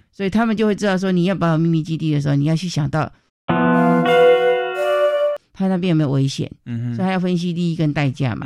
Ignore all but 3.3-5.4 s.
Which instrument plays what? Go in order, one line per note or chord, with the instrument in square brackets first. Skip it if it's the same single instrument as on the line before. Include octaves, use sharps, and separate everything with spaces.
[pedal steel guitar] E3 F3 B3
[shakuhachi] F5
[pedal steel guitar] F#4 F5 [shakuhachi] B4
[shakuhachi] D5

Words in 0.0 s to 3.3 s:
所以他们就会知道说，你要保有秘密基地的时候，你要去想到